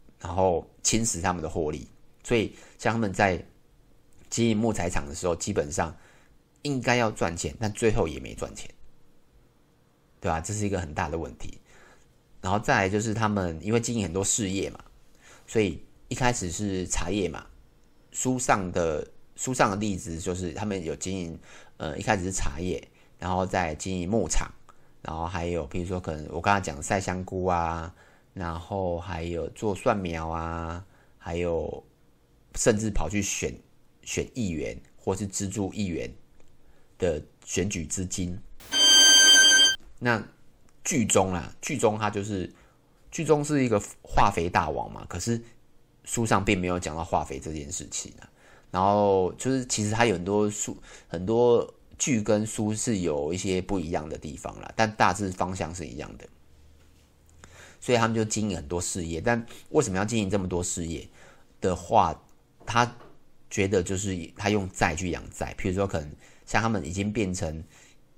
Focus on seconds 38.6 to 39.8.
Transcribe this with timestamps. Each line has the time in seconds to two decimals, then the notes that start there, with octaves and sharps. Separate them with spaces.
38.76 G6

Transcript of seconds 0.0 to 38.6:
然后侵蚀他们的获利。所以像他们在经营木材厂的时候，基本上应该要赚钱，但最后也没赚钱，对吧？这是一个很大的问题。然后再来就是他们因为经营很多事业嘛，所以一开始是茶叶嘛。书上的书上的例子就是他们有经营，呃，一开始是茶叶，然后再经营牧场，然后还有比如说可能我刚才讲晒香菇啊，然后还有做蒜苗啊，还有甚至跑去选。选议员或是资助议员的选举资金，